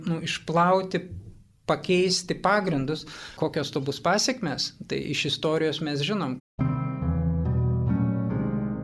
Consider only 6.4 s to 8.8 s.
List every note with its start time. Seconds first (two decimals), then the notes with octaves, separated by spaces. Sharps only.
6.59 C3 D#3 G3 C4
7.02 E2 C#3 E3
7.44 E2 B2 G3
7.86 A#2 F#3 A3 C#4
8.29 C2 C3 D#3 G#3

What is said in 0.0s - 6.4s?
nu, išplauti pakeisti pagrindus, kokios to bus pasiekmes. Tai iš istorijos mes žinom,